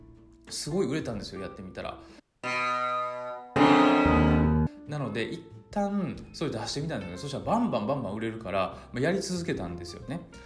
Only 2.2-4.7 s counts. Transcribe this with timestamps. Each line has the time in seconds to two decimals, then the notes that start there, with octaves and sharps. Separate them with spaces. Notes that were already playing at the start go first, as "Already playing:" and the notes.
2.44 B2
3.56 F#2 B2 D3 F3 C4 G#4
4.06 D#2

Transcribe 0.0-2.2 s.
すごい売れたんですよやってみたら。